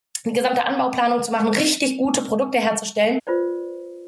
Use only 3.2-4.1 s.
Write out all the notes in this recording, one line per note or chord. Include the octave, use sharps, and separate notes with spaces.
F4 B4 C5 D5